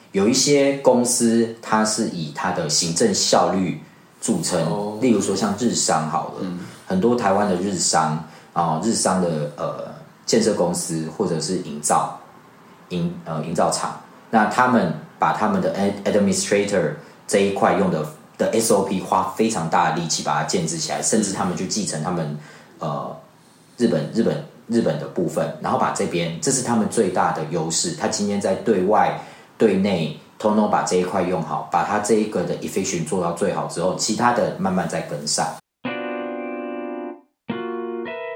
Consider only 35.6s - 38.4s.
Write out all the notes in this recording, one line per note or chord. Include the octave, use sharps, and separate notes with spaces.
B3 C4 D4 F4 F#4 D5
A#3 F4 F#4
A#4 B4 E5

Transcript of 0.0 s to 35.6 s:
有一些公司它是以它的行政效率著称，哦例如说像日商好了，很多台湾的日商啊、日商的呃建设公司或者是营造 营呃营造厂，那他们把他们的 ad- administrator 这一块用的 的 SOP 花非常大的力气把它建制起来，甚至他们去继承他们 呃日本日本日本的部分，然后把这边这是他们最大的优势。他今天在对外 对内通通把这一块用好，把他这一个的 efficient 做到最好之后，其他的慢慢再跟上。